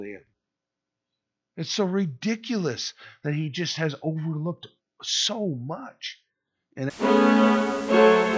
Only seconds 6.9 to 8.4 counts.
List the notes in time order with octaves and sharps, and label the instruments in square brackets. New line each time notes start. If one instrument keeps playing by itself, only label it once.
[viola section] G#3 A3 B3 C#4
F#3 A3 A4 C5 C#5